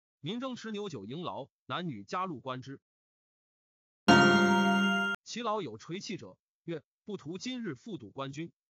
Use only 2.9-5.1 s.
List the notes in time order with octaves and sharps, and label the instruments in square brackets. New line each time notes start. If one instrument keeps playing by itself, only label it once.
[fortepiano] G#2 C#3 F3 [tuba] G3 [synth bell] F5 A#5 [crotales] F6 F7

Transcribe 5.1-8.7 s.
其老有垂泣者，曰：“不图今日复堵官军。”